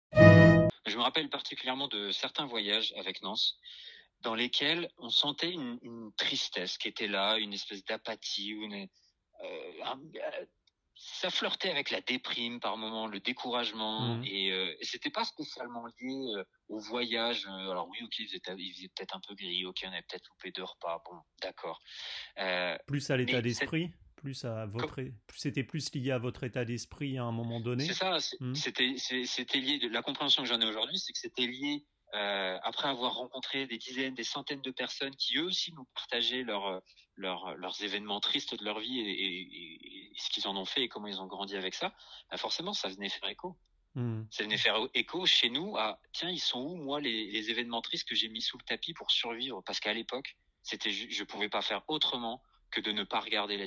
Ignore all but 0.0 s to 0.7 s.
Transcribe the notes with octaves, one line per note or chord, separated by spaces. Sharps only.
A#1 G#2 E3 D#5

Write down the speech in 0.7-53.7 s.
Je me rappelle particulièrement de certains voyages avec Nance dans lesquels on sentait une, une tristesse qui était là, une espèce d'apathie, une, euh, un, ça flirtait avec la déprime par moment, le découragement, mmh. et, euh, et c'était pas spécialement lié euh, au voyage. Euh, alors oui, ok, il faisait, peut-être un peu gris, ok, on avait peut-être loupé deux repas, bon, d'accord. Euh, plus à l'état d'esprit, plus à votre, c'était plus lié à votre état d'esprit à un moment donné. C'est ça, mmh. c'était, c'était lié. La compréhension que j'en ai aujourd'hui, c'est que c'était lié euh, après avoir rencontré des dizaines, des centaines de personnes qui eux aussi nous partageaient leur, leur, leurs événements tristes de leur vie et, et, et ce qu'ils en ont fait et comment ils ont grandi avec ça, bah forcément ça venait faire écho. Hmm. Ça venait faire écho chez nous à tiens ils sont où moi les, les événements tristes que j'ai mis sous le tapis pour survivre? Parce qu'à l'époque c'était je pouvais pas faire autrement que de ne pas regarder la